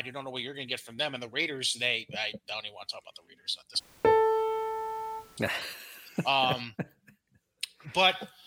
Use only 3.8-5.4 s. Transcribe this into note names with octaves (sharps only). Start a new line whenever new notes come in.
A4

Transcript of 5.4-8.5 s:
point. um, but